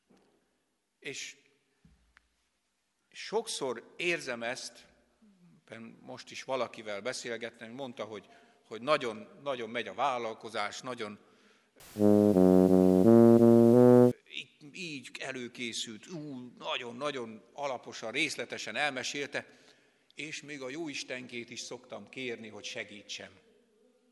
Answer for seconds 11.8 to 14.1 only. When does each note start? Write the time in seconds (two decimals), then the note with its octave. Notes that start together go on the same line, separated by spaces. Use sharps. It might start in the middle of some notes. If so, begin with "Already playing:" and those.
11.99 G#2
12.34 F#2
12.68 F#2
13.04 A#2
13.39 A#2
13.74 B2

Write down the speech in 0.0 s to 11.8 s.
És sokszor érzem ezt, most is valakivel beszélgettem, mondta, hogy, hogy nagyon, nagyon megy a vállalkozás, nagyon